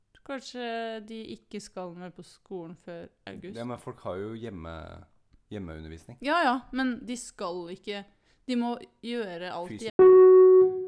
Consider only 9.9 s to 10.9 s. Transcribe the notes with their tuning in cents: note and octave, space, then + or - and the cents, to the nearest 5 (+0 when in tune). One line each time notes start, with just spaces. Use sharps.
F#4 +10